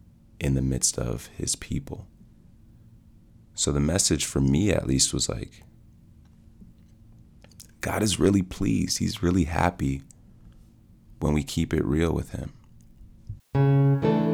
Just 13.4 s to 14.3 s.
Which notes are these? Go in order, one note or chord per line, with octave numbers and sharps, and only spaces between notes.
C#3
E3 A3 D4 A4